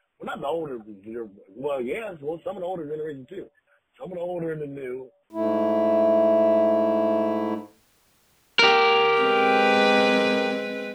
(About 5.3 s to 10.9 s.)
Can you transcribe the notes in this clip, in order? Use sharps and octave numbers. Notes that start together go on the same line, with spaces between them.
G#2 A3 E4
G4 A#4
G#3 C4 B4